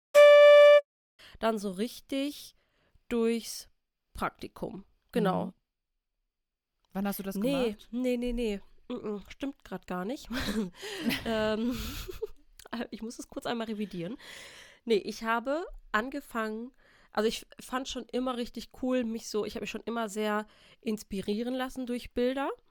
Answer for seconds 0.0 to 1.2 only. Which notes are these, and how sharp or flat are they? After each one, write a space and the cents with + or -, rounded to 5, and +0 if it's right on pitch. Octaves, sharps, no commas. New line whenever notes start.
D5 -10